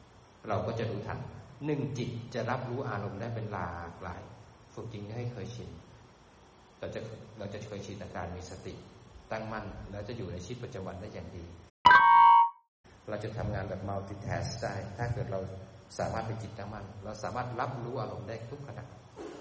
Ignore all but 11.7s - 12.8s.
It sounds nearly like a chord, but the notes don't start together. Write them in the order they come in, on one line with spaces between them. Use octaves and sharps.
B5 G6 C#6 A#5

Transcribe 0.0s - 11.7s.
เราก็จะรู้ทันหนึ่งจิตจะรับรู้อารมณ์ได้เป็นหลากหลายฝึกจริงให้เคยชินเราจะเราจะเคยชินอาการมีสติตั้งมั่นแล้วจะอยู่ในชีวิตประจำวันได้อย่างดี